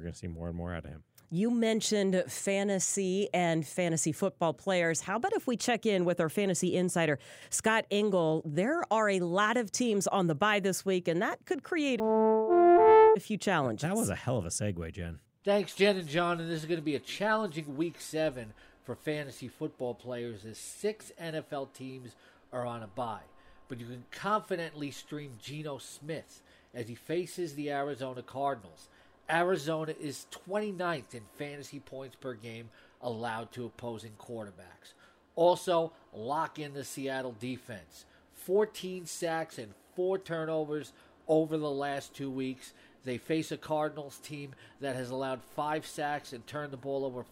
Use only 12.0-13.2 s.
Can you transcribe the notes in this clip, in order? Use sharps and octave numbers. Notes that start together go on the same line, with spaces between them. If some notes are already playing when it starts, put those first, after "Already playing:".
Already playing: A3
F4
A4